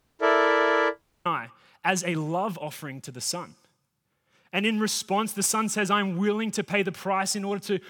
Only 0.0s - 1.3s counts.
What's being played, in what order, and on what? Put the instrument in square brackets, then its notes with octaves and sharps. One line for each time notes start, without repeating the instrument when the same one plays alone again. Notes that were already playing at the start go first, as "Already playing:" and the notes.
[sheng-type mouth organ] E4 A4 A#4 D5 E5